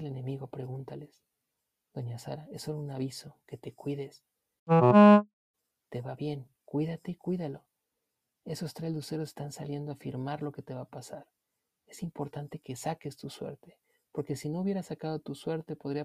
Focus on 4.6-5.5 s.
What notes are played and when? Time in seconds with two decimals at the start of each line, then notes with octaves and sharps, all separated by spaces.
4.70 E3
4.81 B2
4.92 G#3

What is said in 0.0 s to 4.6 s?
el enemigo? Pregúntales. Doña Sara, es solo un aviso, que te cuides.